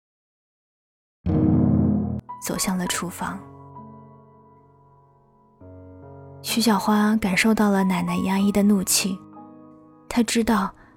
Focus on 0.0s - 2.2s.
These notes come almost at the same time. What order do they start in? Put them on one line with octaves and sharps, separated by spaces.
F2 D#3 G#2 B2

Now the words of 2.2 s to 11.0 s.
走向了厨房。徐小花感受到了奶奶压抑的怒气，她知道，